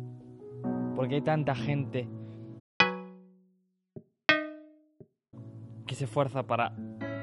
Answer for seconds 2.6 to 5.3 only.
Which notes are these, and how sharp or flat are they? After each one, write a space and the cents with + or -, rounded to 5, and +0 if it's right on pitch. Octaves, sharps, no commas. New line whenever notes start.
F#3 +0 B4 +0 G#5 -5
D#4 -25 E5 -40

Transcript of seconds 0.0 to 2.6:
porque hay tanta gente